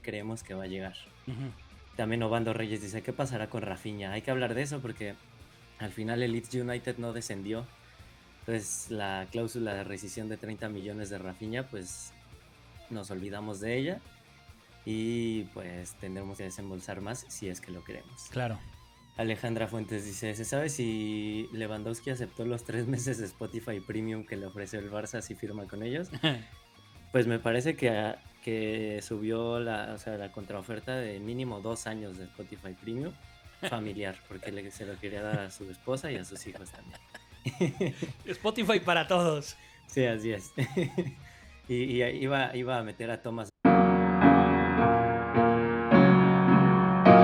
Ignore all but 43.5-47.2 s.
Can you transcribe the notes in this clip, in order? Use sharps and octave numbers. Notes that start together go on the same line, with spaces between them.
E2 C#3 F#3 A#3
E2 C#3 F#3 A#3
A#2 A#3
A#2 A#3
C#2 C#3 F#3 C#5
C#2 C#3 F#3
A#2 F#3 A#3 D#5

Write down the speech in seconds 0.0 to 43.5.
creemos que va a llegar. Ujú. También Obando Reyes dice, ¿qué pasará con Rafinha? Hay que hablar de eso porque al final el Leeds United no descendió. Entonces la cláusula de rescisión de 30 millones de Rafinha, pues nos olvidamos de ella. Y pues tendremos que desembolsar más si es que lo queremos. Claro. Alejandra Fuentes dice, ¿se sabe si Lewandowski aceptó los tres meses de Spotify Premium que le ofreció el Barça si firma con ellos? Pues me parece que, que subió la, o sea, la contraoferta de mínimo dos años de Spotify Premium familiar, porque le, se lo quería dar a su esposa y a sus hijos también. Spotify para todos. Sí, así es. y y iba, iba a meter a Thomas